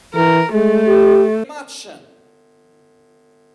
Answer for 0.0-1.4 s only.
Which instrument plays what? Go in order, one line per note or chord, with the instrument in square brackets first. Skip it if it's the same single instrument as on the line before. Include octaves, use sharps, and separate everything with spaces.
[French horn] E3 [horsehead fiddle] A#4
[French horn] G#3 [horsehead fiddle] A3
[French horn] G4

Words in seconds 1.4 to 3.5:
matchen.